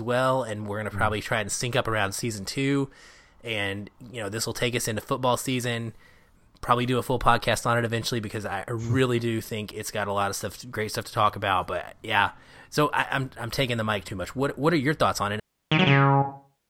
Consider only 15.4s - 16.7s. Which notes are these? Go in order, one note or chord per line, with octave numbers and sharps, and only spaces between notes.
D#3
F#3
C#3